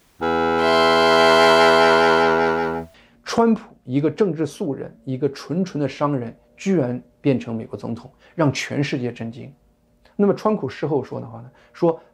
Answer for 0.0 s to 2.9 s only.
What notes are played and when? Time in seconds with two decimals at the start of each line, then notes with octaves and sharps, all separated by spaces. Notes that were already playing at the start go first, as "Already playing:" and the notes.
0.21 E2
0.61 E5 C6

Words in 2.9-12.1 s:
川普一个政治素人，一个纯纯的商人，居然变成美国总统，让全世界震惊。那么川普事后说的话呢？说